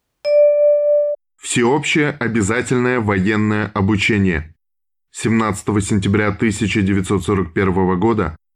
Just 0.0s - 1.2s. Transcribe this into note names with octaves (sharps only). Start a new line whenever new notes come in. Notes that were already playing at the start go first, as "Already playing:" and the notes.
D5